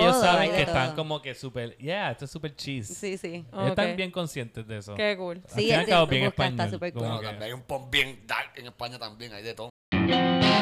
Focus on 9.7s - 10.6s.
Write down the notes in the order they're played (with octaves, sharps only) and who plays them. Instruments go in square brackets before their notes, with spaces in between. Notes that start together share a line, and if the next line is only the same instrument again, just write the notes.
[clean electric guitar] F#2 A2
F3 C4 F#5
[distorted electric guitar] G#3 G5